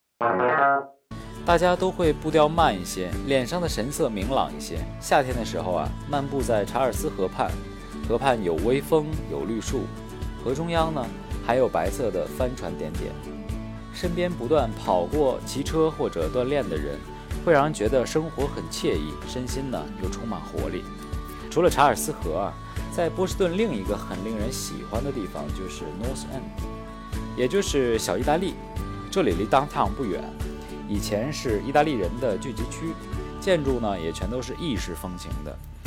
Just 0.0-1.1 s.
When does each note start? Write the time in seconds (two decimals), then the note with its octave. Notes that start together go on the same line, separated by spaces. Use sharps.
0.21 A#2
0.30 F#2
0.39 B2
0.48 D#3
0.58 C#3